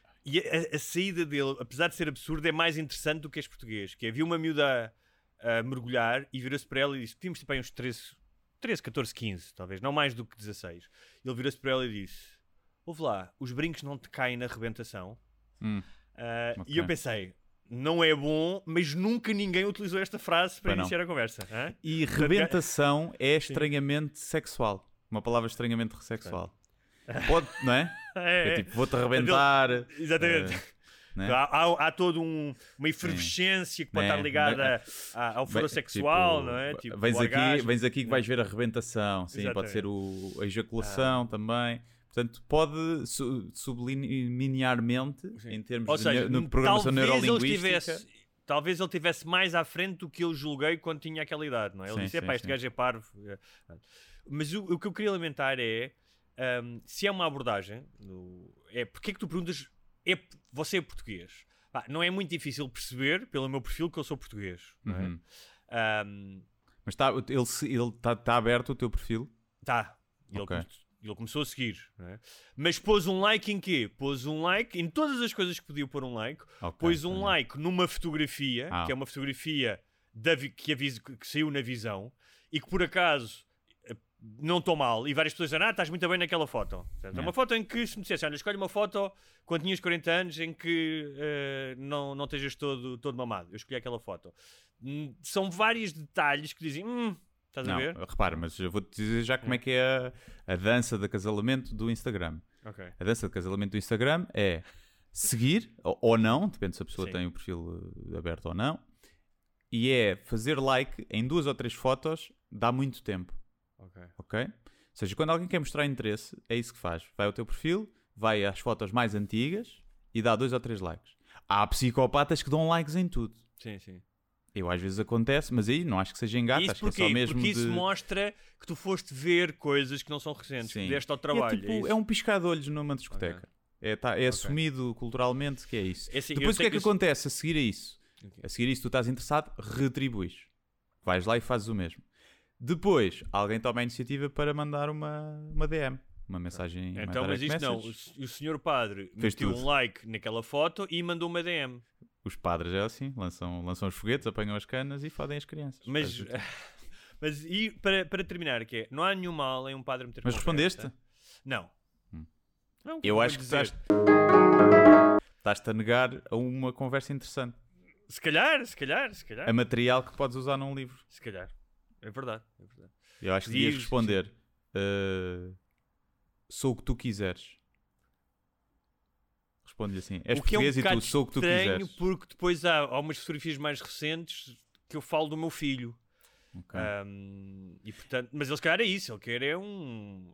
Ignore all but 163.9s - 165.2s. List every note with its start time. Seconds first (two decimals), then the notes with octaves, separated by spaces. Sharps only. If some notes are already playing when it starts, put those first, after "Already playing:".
Already playing: G#2
164.07 D#3 G#4
164.29 F#3 F#4 G#4
164.52 G#4
164.59 G#2
164.72 E4
164.85 G#2 C#4
164.92 D#4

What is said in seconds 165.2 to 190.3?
estás-te a negar a uma conversa interessante. Se calhar, se calhar, se calhar. A material que podes usar num livro. Se calhar. É verdade, é verdade. Eu acho que devias responder: uh, sou o que tu quiseres. Responde-lhe assim: és o que é um português e tu sou o que tu quiseres. porque depois há, há umas fotografias mais recentes que eu falo do meu filho. Ok. Um, e portanto, mas ele se calhar é isso, ele quer é um.